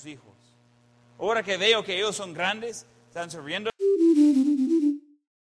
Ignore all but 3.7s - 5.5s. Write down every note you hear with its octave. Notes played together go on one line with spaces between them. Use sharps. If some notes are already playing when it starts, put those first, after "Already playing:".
G4
E4
D4
C4
D4
C4
E4
D4